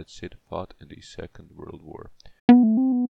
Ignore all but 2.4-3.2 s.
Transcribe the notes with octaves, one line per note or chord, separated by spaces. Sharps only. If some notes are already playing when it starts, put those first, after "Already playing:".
B3
A3
C4
B3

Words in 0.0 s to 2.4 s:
that Sid fought in the Second World War.